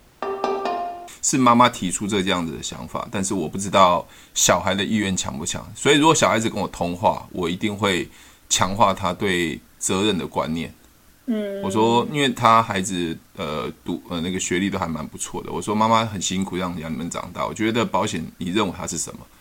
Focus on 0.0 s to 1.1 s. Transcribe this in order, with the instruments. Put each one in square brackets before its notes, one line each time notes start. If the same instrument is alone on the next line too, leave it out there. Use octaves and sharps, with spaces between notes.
[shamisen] G4
G4
F4